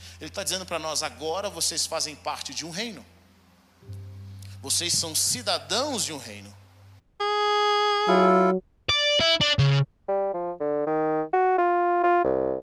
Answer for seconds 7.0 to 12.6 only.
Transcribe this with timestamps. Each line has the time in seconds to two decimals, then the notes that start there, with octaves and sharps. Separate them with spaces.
7.20 G#4
8.08 F#3 E4 F4 A4
8.89 D5
9.20 E4
9.41 D4
9.59 C#3
10.09 G3
10.34 F3
10.60 D3
10.87 D#3
11.33 F#4
11.58 F4
12.04 F4
12.25 C2